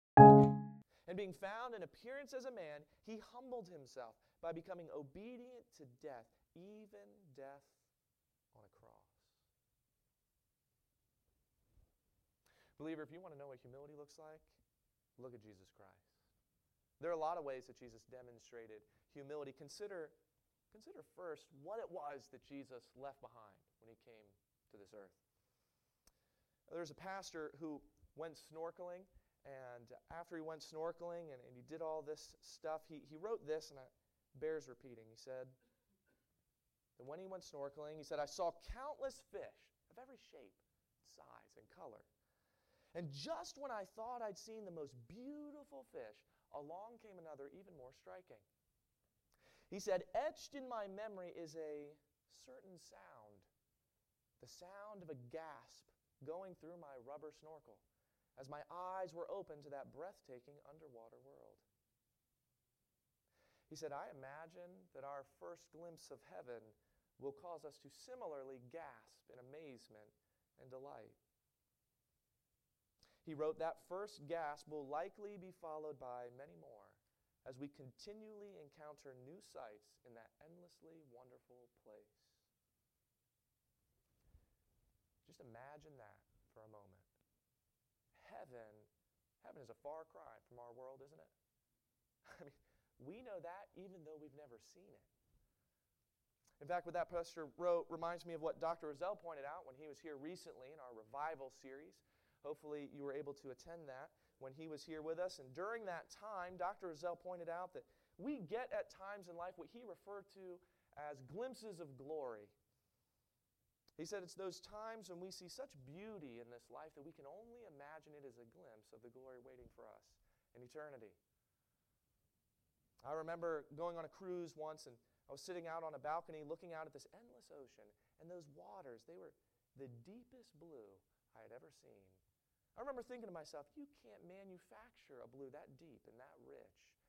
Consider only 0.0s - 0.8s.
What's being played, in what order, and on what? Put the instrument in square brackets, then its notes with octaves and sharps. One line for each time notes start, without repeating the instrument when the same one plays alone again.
[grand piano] C#3 G#3 G#5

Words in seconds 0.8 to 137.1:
And being found in appearance as a man, he humbled himself by becoming obedient to death, even death on a cross. Believer, if you want to know what humility looks like, look at Jesus Christ. There are a lot of ways that Jesus demonstrated humility. Consider, consider first what it was that Jesus left behind when he came to this earth. There's a pastor who went snorkeling, and after he went snorkeling and, and he did all this stuff, he, he wrote this, and it bears repeating. He said, that when he went snorkeling, he said, I saw countless fish of every shape, size, and color. And just when I thought I'd seen the most beautiful fish, along came another even more striking. He said, Etched in my memory is a certain sound, the sound of a gasp going through my rubber snorkel as my eyes were open to that breathtaking underwater world. He said, I imagine that our first glimpse of heaven will cause us to similarly gasp in amazement and delight. He wrote, That first gasp will likely be followed by many more as we continually encounter new sights in that endlessly wonderful place. Just imagine that for a moment. Heaven, heaven is a far cry from our world, isn't it? I mean, we know that even though we've never seen it. In fact, what that pastor wrote reminds me of what Dr. Roselle pointed out when he was here recently in our revival series. Hopefully, you were able to attend that when he was here with us. And during that time, Dr. Roselle pointed out that we get at times in life what he referred to as glimpses of glory. He said it's those times when we see such beauty in this life that we can only imagine it as a glimpse of the glory waiting for us in eternity. I remember going on a cruise once and I was sitting out on a balcony looking out at this endless ocean, and those waters, they were the deepest blue I had ever seen. I remember thinking to myself, you can't manufacture a blue that deep and that rich.